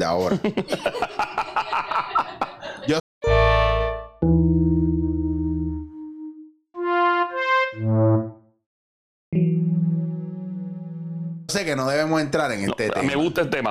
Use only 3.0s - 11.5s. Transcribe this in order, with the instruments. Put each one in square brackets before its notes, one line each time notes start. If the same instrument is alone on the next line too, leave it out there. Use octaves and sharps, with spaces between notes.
[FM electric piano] A1 A#4 [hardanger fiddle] A3 D5
[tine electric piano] D#2 [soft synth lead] E3 [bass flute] D#4
[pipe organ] F4
C5
A2
[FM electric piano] E3 F#3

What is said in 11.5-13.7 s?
sé que no debemos entrar en este tema. Me gusta el tema,